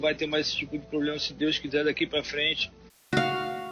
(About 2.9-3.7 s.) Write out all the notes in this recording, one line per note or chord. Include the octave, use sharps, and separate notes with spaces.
F#4 F5